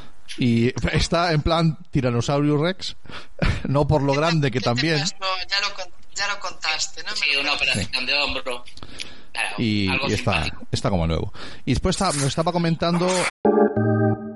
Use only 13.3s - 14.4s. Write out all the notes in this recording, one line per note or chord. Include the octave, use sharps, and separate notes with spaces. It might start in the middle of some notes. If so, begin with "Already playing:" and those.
G#3 A3 D4 F4 G4 G#4
A2 D#4 G4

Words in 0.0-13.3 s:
y está en plan Tyrannosaurus Rex, no por lo grande que ¿Qué te también? Ya lo, ya lo contaste, ¿no? Me Sí, una operación de hombro. Claro, y, y está, está como nuevo. Y después está- nos estaba comentando